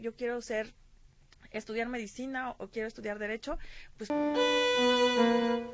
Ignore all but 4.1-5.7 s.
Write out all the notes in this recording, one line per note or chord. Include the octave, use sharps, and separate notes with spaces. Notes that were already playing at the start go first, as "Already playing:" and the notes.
Already playing: D4
B4
B3
A#3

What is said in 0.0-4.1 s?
yo quiero ser estudiar medicina o, o quiero estudiar derecho, pues